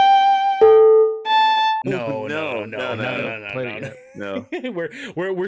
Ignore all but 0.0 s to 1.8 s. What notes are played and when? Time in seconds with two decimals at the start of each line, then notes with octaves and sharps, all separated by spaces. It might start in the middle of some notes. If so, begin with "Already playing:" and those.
Already playing: G5
0.61 A4
1.27 A5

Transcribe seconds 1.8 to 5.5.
No. no, no, no, No, no, no, no. no, no, no. No. we're we're we're